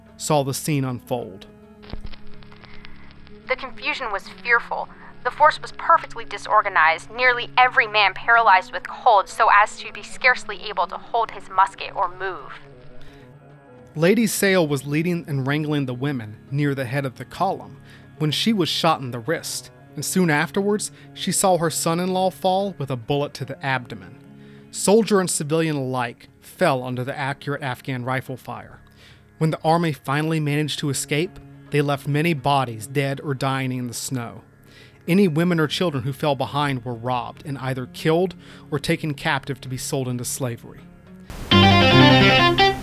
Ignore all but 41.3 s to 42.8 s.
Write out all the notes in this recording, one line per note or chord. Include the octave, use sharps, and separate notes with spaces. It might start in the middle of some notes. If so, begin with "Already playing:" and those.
G2 F4
G4
F4
C4
C3 F4
D4
C4
G3
C4
F4
G4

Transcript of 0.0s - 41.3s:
saw the scene unfold. The confusion was fearful. The force was perfectly disorganized, nearly every man paralyzed with cold so as to be scarcely able to hold his musket or move. Lady Sale was leading and wrangling the women near the head of the column when she was shot in the wrist, and soon afterwards she saw her son in law fall with a bullet to the abdomen. Soldier and civilian alike fell under the accurate Afghan rifle fire. When the army finally managed to escape, they left many bodies dead or dying in the snow. Any women or children who fell behind were robbed and either killed or taken captive to be sold into slavery.